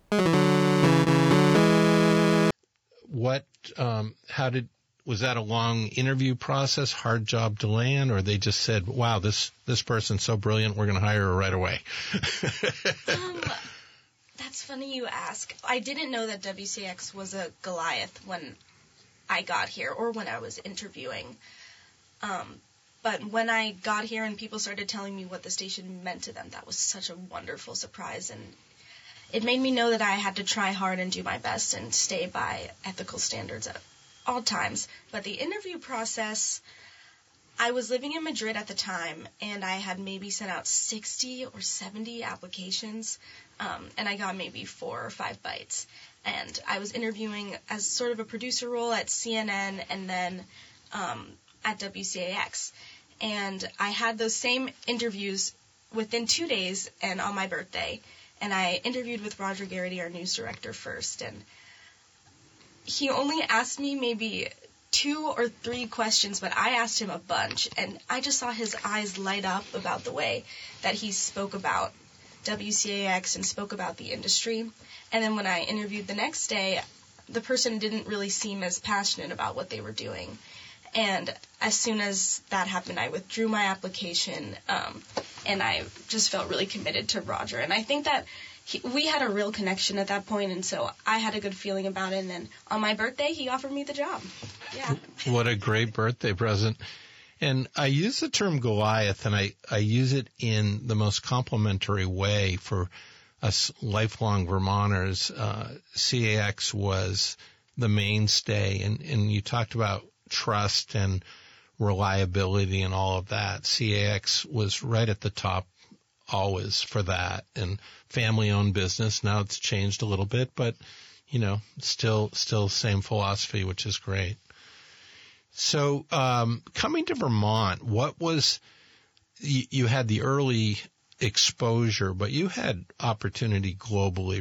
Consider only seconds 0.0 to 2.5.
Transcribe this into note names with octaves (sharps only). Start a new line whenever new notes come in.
G#3
F#3
E3
D3 F#3
C#3 E3
C#3 E3
D3 F#3
E3 G#3